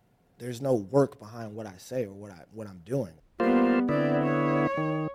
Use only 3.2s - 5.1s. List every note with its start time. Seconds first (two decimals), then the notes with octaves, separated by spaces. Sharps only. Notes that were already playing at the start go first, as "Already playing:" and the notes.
3.40 G3 A#3 B3 F4 C5
3.89 D3 B3 C4 E4 D5
4.23 C#5
4.77 D#3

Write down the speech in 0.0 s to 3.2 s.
there's no work behind what I say or what I what I'm doing.